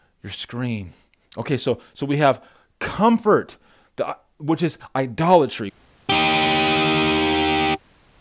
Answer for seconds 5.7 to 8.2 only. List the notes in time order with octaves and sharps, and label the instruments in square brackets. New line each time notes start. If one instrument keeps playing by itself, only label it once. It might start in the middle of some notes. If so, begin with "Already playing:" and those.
[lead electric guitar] D#4 G4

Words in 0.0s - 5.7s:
your screen. Okay, so, so we have comfort, the, which is idolatry.